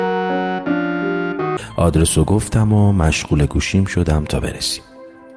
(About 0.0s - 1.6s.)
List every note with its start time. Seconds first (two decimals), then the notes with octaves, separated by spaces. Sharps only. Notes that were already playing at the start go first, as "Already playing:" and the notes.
Already playing: F#3 A#4
0.30 C#4
0.66 F3 D4
1.02 G3
1.39 D#3 F#4